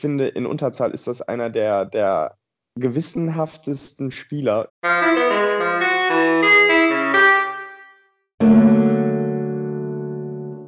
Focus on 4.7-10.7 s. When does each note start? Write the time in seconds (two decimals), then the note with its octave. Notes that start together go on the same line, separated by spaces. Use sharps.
4.84 F3
5.02 E4
5.17 B3
5.31 G#3
5.60 F3
5.81 F#4
6.10 E3
6.42 G#4
6.69 E4
6.90 C#3
7.14 G4
8.40 D3 F#3 A3 A#3